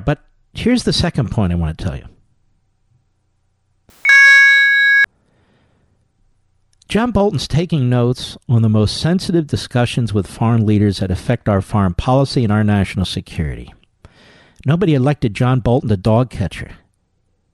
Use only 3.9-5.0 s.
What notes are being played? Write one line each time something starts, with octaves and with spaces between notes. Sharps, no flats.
G#6 C#7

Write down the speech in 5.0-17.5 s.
John Bolton's taking notes on the most sensitive discussions with foreign leaders that affect our foreign policy and our national security. Nobody elected John Bolton the dog catcher.